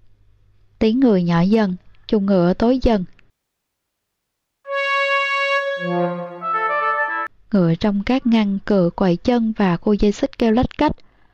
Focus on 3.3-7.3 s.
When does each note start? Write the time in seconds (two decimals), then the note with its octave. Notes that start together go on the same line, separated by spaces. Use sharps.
4.67 C#5
5.79 F3
6.42 E5
6.53 A4
6.69 D5
6.81 A4
6.96 A5
7.09 E4